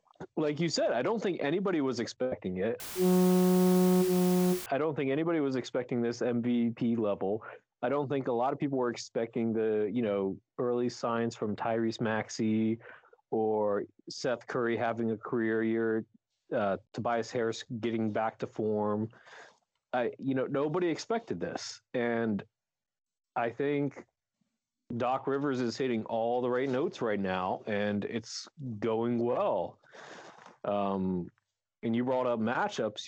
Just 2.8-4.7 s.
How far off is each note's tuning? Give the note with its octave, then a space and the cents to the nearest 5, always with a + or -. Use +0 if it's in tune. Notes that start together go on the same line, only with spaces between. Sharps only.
F#3 -25
F#3 -40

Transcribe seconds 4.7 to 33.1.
I don't think anybody was expecting this MVP level. I don't think a lot of people were expecting the you know early signs from Tyrese Maxey or Seth Curry having a career year, uh, Tobias Harris getting back to form. I, you know, nobody expected this, and I think Doc Rivers is hitting all the right notes right now, and it's going well. Um, and you brought up matchups.